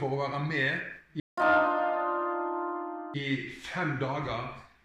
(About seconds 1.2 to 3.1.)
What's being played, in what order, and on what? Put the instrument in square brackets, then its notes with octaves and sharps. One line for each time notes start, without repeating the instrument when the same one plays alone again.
[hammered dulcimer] D4 D#4 F4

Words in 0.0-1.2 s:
for å være med